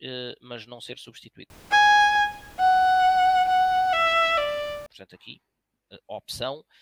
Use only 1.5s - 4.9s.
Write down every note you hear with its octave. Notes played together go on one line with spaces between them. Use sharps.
G#5
F#5
F#5
E5
D5